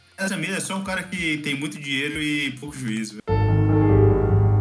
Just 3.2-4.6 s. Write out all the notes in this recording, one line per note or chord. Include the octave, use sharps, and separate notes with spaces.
G#1 A4
D#3
D#3 A4
G#4
G#1 G4
G#1
G#1